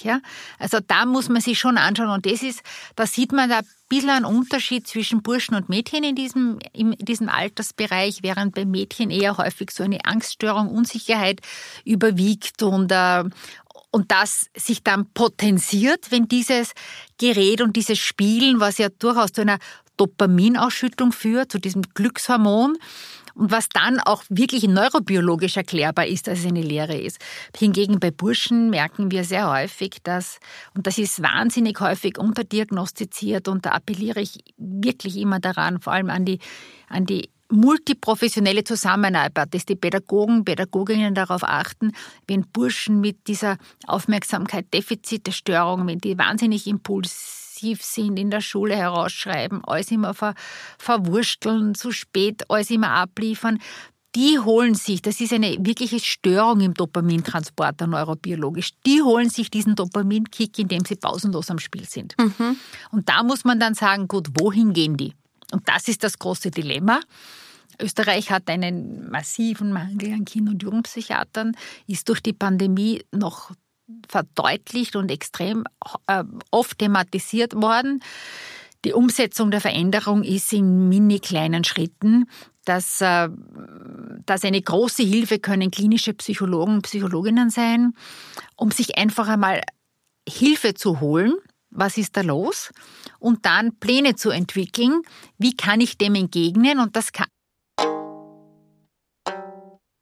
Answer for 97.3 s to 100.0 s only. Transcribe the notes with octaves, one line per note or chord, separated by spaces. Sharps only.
D#3 F#3 G#3
F#3 G3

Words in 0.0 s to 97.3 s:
Ja? Also da muss man sich schon anschauen und das ist, da sieht man da ein bisschen einen Unterschied zwischen Burschen und Mädchen in diesem, in diesem Altersbereich, während bei Mädchen eher häufig so eine Angststörung, Unsicherheit überwiegt und, äh, und das sich dann potenziert, wenn dieses Gerät und dieses Spielen, was ja durchaus zu einer Dopaminausschüttung führt, zu diesem Glückshormon. Und was dann auch wirklich neurobiologisch erklärbar ist, dass es eine Lehre ist. Hingegen bei Burschen merken wir sehr häufig, dass, und das ist wahnsinnig häufig unterdiagnostiziert, und da appelliere ich wirklich immer daran, vor allem an die, an die multiprofessionelle Zusammenarbeit, dass die Pädagogen, Pädagoginnen darauf achten, wenn Burschen mit dieser Aufmerksamkeit, Defizitstörung, wenn die wahnsinnig impuls aggressiv sind, in der Schule herausschreiben, alles immer ver, verwursteln, zu spät alles immer abliefern, die holen sich, das ist eine wirkliche Störung im Dopamintransporter neurobiologisch, die holen sich diesen Dopaminkick, indem sie pausenlos am Spiel sind. Mhm. Und da muss man dann sagen, gut, wohin gehen die? Und das ist das große Dilemma. Österreich hat einen massiven Mangel an Kind- und Jugendpsychiatern, ist durch die Pandemie noch verdeutlicht und extrem äh, oft thematisiert worden. Die Umsetzung der Veränderung ist in mini kleinen Schritten. Das, äh, das eine große Hilfe können klinische Psychologen und Psychologinnen sein, um sich einfach einmal Hilfe zu holen was ist da los und dann Pläne zu entwickeln, wie kann ich dem entgegnen und das